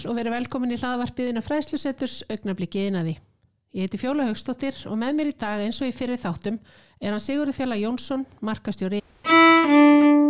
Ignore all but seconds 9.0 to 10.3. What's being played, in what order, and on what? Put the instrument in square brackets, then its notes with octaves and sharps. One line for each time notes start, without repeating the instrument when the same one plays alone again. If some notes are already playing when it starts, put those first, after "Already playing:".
[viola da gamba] E4
D4